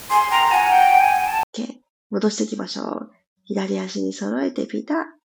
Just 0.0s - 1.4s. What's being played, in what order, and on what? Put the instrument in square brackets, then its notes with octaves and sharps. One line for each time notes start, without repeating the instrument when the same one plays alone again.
[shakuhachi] G#5 [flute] C6
[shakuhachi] G5 [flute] A#5
[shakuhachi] F#5 [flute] G#5
[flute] G5
G#5
A5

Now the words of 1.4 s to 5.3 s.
OK。戻していきましょう。左足に揃えてピタッ。